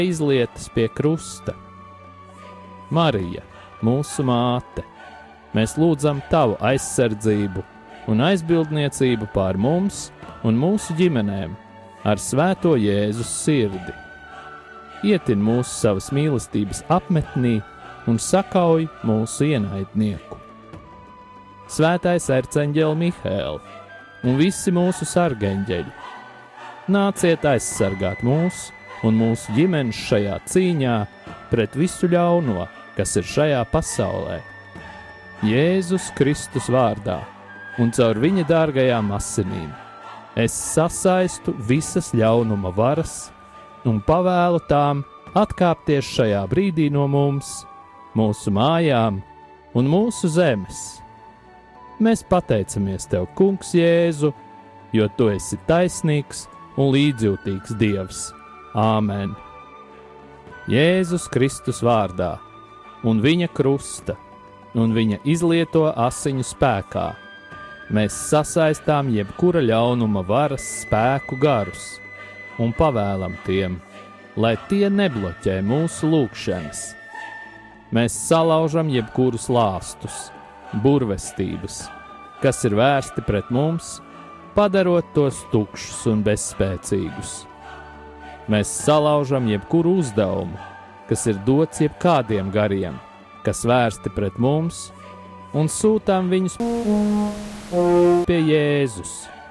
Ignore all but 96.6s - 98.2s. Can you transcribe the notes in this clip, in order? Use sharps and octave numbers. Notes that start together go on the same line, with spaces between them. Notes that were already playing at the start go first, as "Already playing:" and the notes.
Already playing: A#3
G#3
F3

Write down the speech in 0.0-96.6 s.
izlietas pie krusta. Marija, mūsu māte, mēs lūdzam tavu aizsardzību un aizbildniecību pār mums un mūsu ģimenēm ar svēto Jēzus sirdi. Ietin mūsu savas mīlestības apmetnī un sakauj mūsu ienaidnieku. Svētais arcangeli Mihēl un visi mūsu sargeņģeļi, nāciet aizsargāt mūs un mūsu ģimenes šajā cīņā pret visu ļauno, kas ir šajā pasaulē Jēzus Kristus vārdā un caur viņa dārgajām asinīm. Es sasaistu visas ļaunuma varas un pavēlu tām atkāpties šajā brīdī no mums, mūsu mājām un mūsu zemes. Mēs pateicamies Tev, Kungs, Jēzu, jo Tu esi taisnīgs un līdzjūtīgs Dievs. Āmen! Jēzus Kristus vārdā un viņa krusta un viņa izlieto asiņu spēkā. Mēs sasaistām jebkura ļaunuma varas spēku garus un pavēlam tiem, lai tie nebloķē mūsu lūgšanas. Mēs salaužam jebkurus lāstus, burvestības, kas ir vērsti pret mums, padarot tos tukšus un bezspēcīgus. Mēs salaužam jebkuru uzdevumu, kas ir dots jebkādiem gariem, kas vērsti pret mums, un sūtām viņus